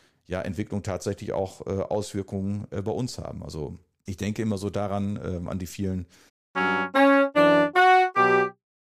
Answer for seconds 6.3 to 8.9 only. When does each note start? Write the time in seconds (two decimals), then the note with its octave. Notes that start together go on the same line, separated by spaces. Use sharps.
6.55 G2 F#3 C#4
6.95 C#4
7.36 F#2 E3 D4
7.76 F#4
8.16 B2 F#3 G4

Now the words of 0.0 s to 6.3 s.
ja, Entwicklungen tatsächlich auch äh, Auswirkungen äh, bei uns haben. Also ich denke immer so daran, äh, an die vielen